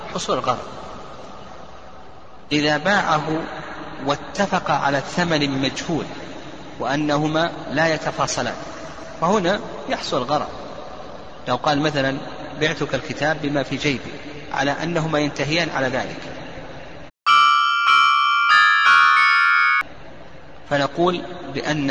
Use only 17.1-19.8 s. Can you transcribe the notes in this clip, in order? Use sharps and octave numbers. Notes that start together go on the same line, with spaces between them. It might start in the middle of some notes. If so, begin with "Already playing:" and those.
D6 E6 F6 D7 F#7
C#6 E6 F6 D7 F#7
D#6 G#6 A6
C#6 F6 F#6 D7
C#7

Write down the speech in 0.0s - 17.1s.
حصول الغرض. إذا باعه واتفق على ثمن مجهول وأنهما لا يتفاصلان. فهنا يحصل الغرض لو قال مثلا بعتك الكتاب بما في جيبي على أنهما ينتهيان على ذلك.